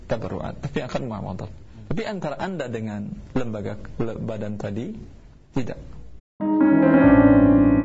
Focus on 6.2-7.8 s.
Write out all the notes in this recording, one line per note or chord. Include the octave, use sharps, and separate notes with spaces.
G#3 D#4
C#4
E3
C4
C#4
A1 D4
G2